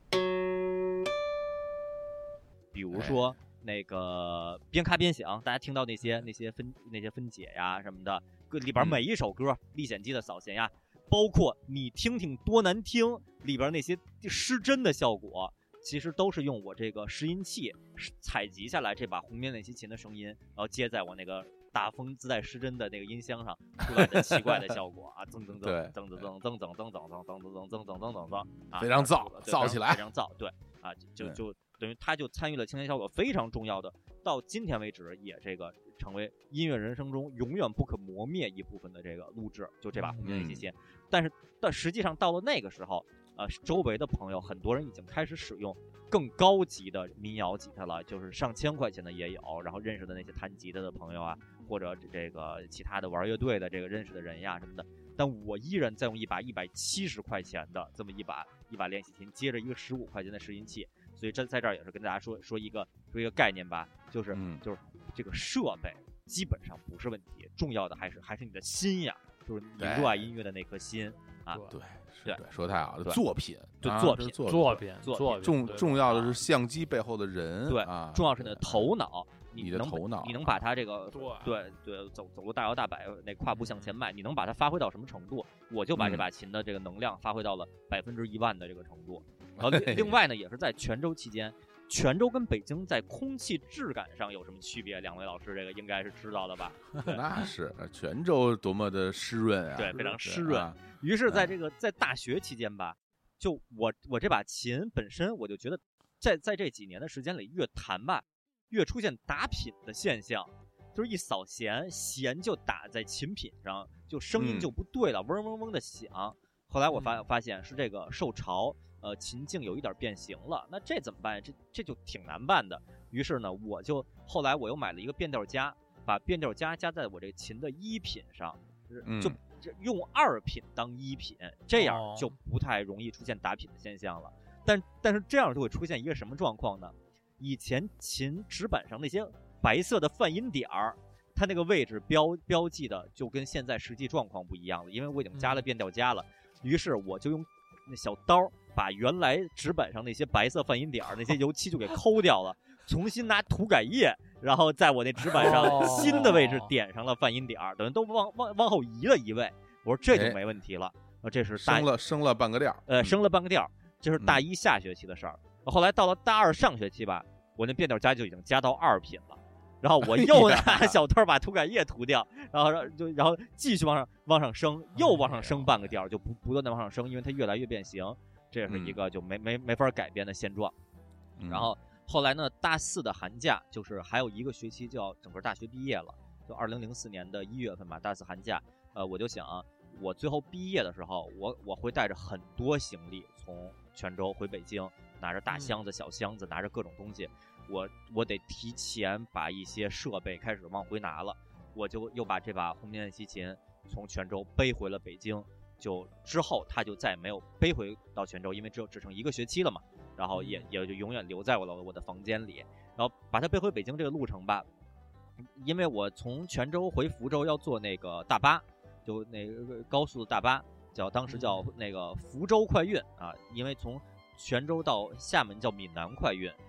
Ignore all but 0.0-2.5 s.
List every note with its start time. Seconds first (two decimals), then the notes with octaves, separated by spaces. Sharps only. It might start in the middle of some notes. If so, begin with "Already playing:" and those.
0.13 F#3
1.06 D5